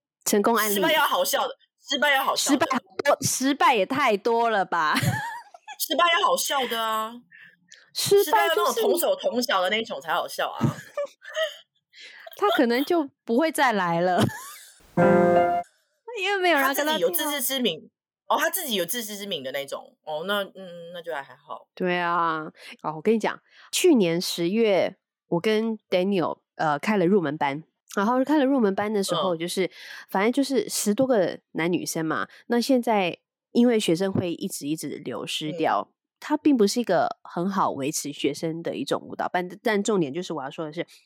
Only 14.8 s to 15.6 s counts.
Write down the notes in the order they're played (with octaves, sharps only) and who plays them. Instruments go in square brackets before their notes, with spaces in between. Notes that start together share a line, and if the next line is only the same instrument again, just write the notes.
[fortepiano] A#1 G3 [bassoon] F3
[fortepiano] F5